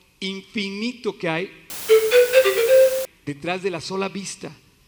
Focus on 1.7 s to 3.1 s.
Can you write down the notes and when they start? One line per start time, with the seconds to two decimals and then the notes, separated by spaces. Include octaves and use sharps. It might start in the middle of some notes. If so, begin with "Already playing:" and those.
1.89 A4
2.12 B4
2.33 C5
2.44 G4
2.57 A#4
2.67 C5